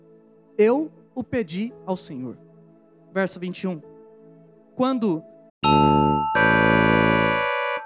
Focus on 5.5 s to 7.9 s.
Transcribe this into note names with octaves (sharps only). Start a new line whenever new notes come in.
D2 A5 E6 F7
A1 B4 C#5 D5 G6